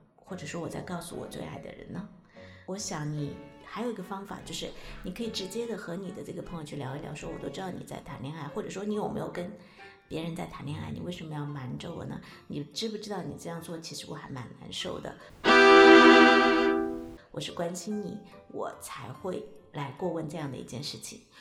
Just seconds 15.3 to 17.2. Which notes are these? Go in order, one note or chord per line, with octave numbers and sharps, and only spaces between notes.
B3 E4 G4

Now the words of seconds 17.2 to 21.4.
我是关心你，我才会来过问这样的一件事情。